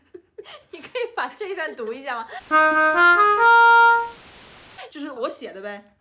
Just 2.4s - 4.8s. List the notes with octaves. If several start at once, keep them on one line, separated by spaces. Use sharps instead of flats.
D#4
D#4
F4
G#4
A#4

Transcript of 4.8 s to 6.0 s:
就是我写的呗。